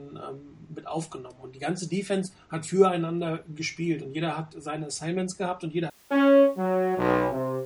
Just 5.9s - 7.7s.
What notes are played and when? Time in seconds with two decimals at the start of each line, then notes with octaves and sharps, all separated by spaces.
6.11 C#4
6.57 F#3
6.97 B1
7.30 C3